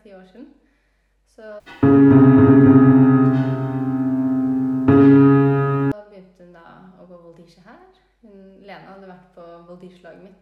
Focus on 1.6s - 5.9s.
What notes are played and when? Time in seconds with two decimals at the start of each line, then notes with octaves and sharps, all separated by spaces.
1.83 C#3
2.10 C3
2.38 C#3
2.47 C3
2.66 C3
4.88 C#3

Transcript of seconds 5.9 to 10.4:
begynte hun da å gå voltige her. Hun, Lena hadde vært på voltige-laget mitt.